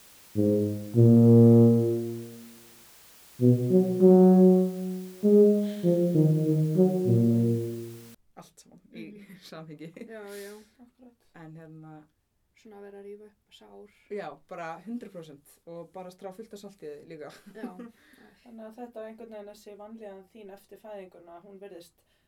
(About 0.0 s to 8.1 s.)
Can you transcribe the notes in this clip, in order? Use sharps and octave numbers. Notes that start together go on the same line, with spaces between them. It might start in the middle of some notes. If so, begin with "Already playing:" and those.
G#2
A#2
B2
F#3
F#3
G#3
F3
D#3
D#3
F#3
A#2